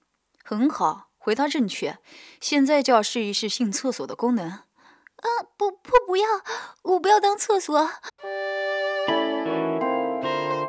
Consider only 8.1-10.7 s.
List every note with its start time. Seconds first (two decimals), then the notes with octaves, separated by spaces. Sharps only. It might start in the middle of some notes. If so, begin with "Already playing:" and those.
8.24 G4 D5
9.08 A3 C#4 E4 A4 G#5 B5
9.46 D#3 E3 C#4 F#4
9.81 C4 F5
10.23 D3 F4 A#4 C5